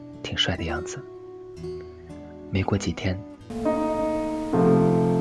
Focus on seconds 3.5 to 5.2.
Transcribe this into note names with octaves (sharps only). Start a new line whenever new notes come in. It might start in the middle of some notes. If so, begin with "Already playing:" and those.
Already playing: A#2 A3
D#4 D#5
C3 F3 A3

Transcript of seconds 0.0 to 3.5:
挺帅的样子。没过几天，